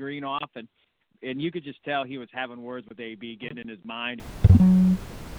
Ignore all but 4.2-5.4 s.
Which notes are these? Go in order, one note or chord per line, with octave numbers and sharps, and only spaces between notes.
G2
F#2
A#3
F#3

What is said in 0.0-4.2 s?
Green off, and and you could just tell he was having words with AB, getting in his mind